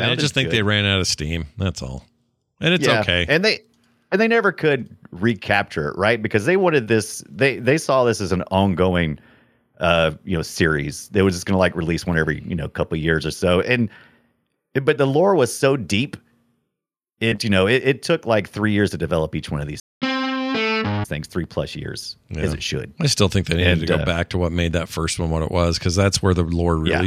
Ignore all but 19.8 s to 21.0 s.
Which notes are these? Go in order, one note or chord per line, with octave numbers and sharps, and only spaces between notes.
C4
A3
G#2